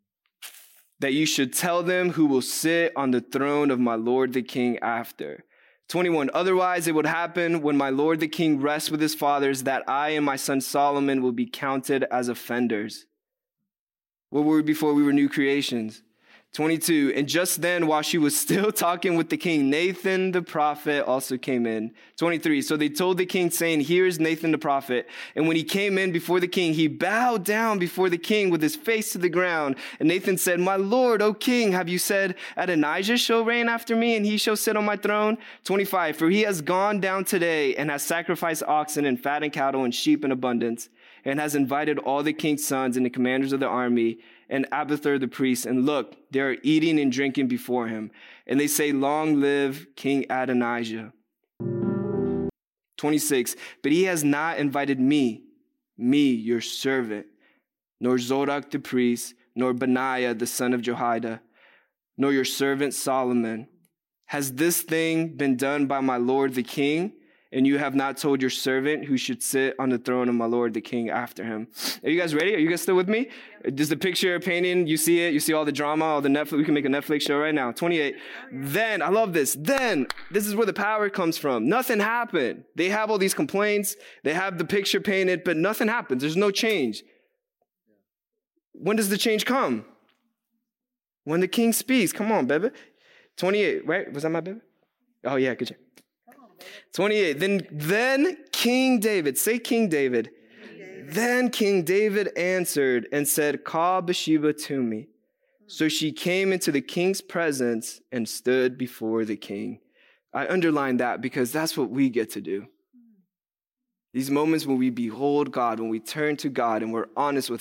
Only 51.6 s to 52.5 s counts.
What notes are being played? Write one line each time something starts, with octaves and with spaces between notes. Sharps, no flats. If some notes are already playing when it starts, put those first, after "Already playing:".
Already playing: A#2 C#3 G3
G3
G#4
E2 G4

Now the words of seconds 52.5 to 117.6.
26. But he has not invited me, me, your servant, nor Zadok the priest, nor Benaiah the son of Jehoiada, nor your servant Solomon. Has this thing been done by my lord the king? And you have not told your servant who should sit on the throne of my Lord the King after him. Are you guys ready? Are you guys still with me? Does the picture painting, you see it? You see all the drama, all the Netflix, we can make a Netflix show right now. 28. Then, I love this. Then, this is where the power comes from. Nothing happened. They have all these complaints. They have the picture painted, but nothing happens. There's no change. When does the change come? When the king speaks. Come on, baby. 28, right? Was that my baby? Oh yeah, good job. 28. Then, then King David, say King David. King David. Then King David answered and said, call Bathsheba to me. So she came into the king's presence and stood before the king. I underline that because that's what we get to do. These moments when we behold God, when we turn to God and we're honest with